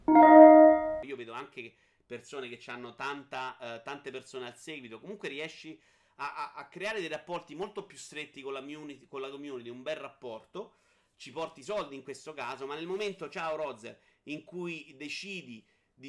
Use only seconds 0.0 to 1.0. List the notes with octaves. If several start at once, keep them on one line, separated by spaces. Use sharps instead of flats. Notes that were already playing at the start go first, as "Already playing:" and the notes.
D#4
F5
D#5